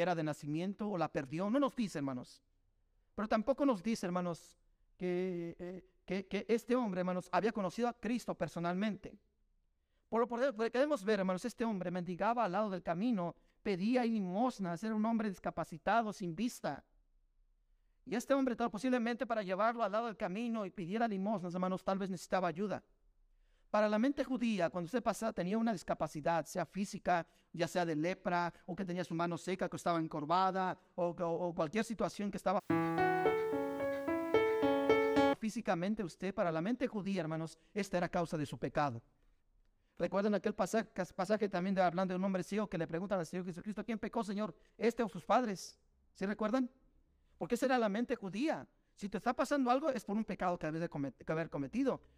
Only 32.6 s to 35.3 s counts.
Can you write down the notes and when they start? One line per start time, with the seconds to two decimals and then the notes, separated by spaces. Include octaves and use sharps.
32.70 E3
32.98 F#4
33.25 A4
33.52 C#4
33.80 C#5
34.08 E4
34.34 A4
34.62 C#4
34.89 A4
35.16 C#4